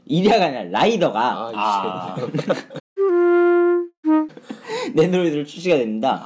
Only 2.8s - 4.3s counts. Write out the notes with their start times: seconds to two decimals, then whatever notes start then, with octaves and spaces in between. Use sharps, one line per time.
2.97 G4
3.09 F4
4.05 D#4